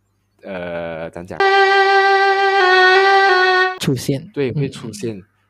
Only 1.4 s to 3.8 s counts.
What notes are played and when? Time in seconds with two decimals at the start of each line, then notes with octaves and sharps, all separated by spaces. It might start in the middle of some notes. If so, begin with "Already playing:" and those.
Already playing: G4
2.60 F#4
2.95 G4
3.29 F#4